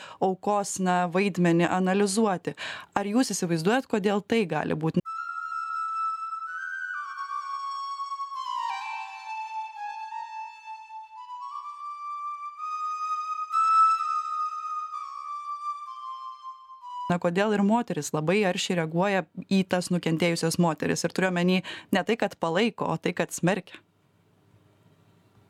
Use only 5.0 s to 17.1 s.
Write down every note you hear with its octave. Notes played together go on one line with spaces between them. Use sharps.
E6
F6
E6
F6
E6
F#6
G6
G6
F#6
D6
C#6
C#6
D6
C#6
C6
B5
A#5
G5
A5
G#5
A5
A5
A#5
A5
B5
B5
C#6
D6
D6
D#6
E6
D#6
D6
C#6
D6
C6
B5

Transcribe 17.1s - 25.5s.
Na kodėl ir moterys labai aršiai reaguoja į tas nukentėjusias moteris? Ir turiu omeny ne tai kad palaiko o tai kad smerkia.